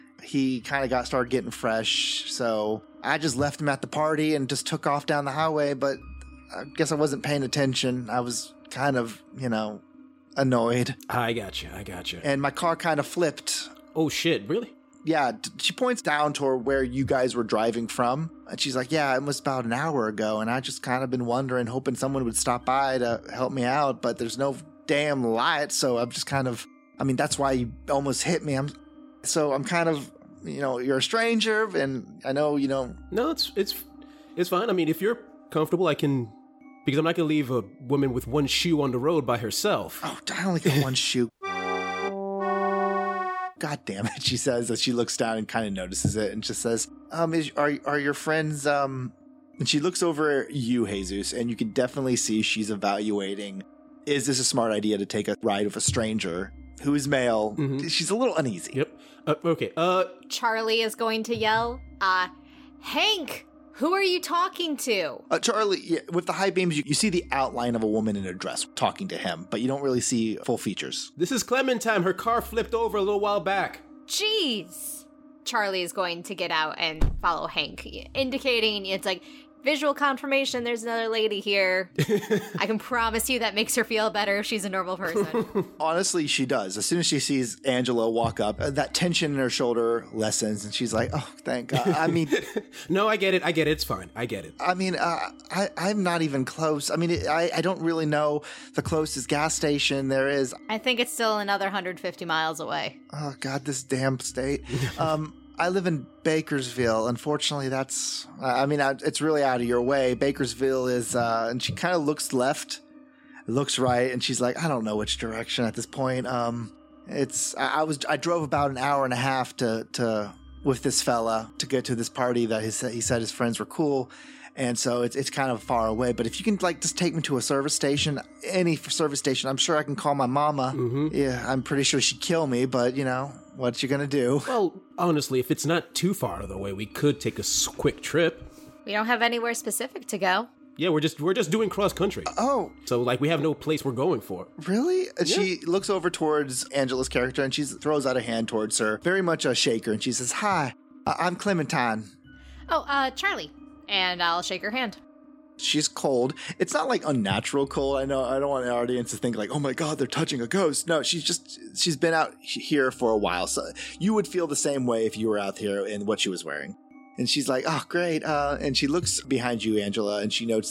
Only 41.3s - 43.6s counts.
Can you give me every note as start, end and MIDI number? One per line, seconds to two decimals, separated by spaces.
41.43 42.08 42
41.43 42.08 67
41.43 42.08 86
42.04 43.22 55
42.40 43.47 66